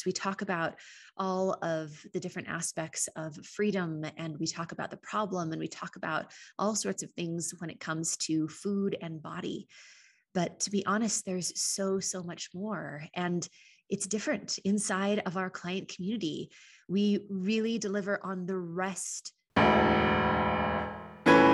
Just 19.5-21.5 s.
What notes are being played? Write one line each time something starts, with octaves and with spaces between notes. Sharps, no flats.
E1 A1 D2
D#1 E3 A3 C#4 B4 G#6